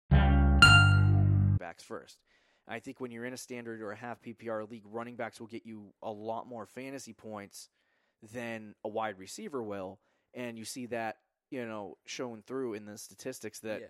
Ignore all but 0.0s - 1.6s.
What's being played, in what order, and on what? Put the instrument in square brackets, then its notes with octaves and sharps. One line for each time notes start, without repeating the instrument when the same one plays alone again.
[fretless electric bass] C#2 C#3 G3
[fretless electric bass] G1 [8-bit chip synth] F6